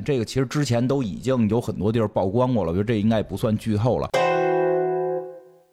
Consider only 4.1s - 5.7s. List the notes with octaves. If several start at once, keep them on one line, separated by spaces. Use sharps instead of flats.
E3 F#4 C5 G5